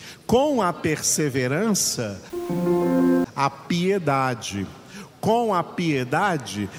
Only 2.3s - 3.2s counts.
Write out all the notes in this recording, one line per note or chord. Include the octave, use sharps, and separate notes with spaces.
F4
F3
F4
C4
C4